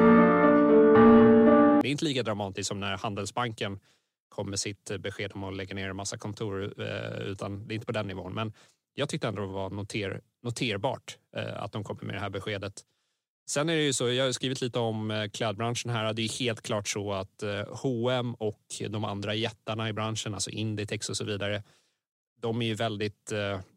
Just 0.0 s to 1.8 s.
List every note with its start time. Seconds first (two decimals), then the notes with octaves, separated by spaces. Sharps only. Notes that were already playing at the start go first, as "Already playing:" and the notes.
Already playing: F3 A#3 D4 A4
0.17 D4
0.43 D4
0.68 A3
0.95 A#2
1.20 A#2
1.46 D4